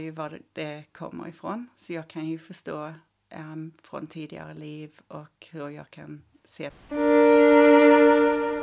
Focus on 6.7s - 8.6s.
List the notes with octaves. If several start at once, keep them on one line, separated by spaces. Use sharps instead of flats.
D4 A#4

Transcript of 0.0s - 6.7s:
ju var det kommer ifrån. Så jag kan ju förstå um, från tidigare liv och hur jag kan se